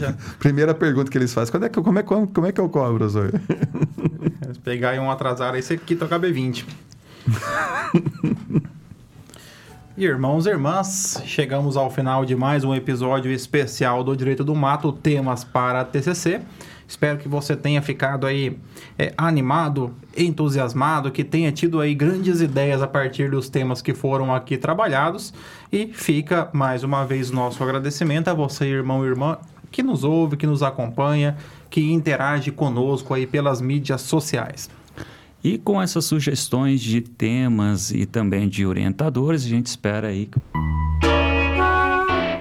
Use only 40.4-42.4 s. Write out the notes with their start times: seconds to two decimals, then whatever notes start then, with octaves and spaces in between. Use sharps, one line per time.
40.55 D#2 B5
41.03 C#4 E4 A#4 D5
41.56 F#4
42.09 F2 D4 E4